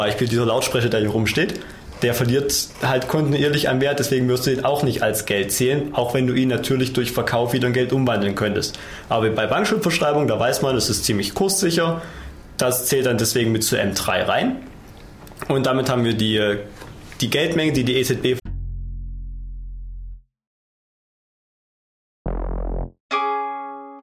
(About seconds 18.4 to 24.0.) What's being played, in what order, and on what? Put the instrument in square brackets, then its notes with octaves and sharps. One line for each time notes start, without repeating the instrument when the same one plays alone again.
[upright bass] F1 C#4
[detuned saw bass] F1
[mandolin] C#4 G#4 D6